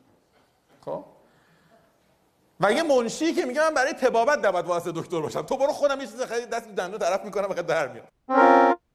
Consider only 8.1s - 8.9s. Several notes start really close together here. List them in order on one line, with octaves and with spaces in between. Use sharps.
C4 C#4 A#4 F4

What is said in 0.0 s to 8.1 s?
خب؟ و یه منشی که میگه من برای تبابت نباید واسه دکتر باشم. تو برو خودم یه چیز خیلی دست دندون طرف می‌کنم و در میاد.